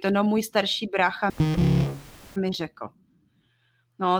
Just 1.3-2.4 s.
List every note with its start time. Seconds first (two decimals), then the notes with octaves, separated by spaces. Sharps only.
1.40 D#3
1.57 C#2 C#3 F3